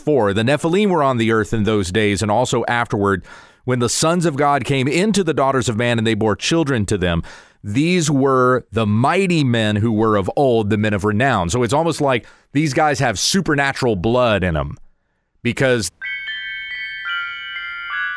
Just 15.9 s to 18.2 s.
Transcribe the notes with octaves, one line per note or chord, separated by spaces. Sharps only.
G6 G#6 B6 C#7 G7
A6 G7
B6 C#7
F6 G6 D7 F#7
C7
D6 F#6 G#6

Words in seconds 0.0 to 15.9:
4. The Nephilim were on the earth in those days and also afterward when the sons of God came into the daughters of man and they bore children to them. These were the mighty men who were of old, the men of renown. So it's almost like these guys have supernatural blood in them because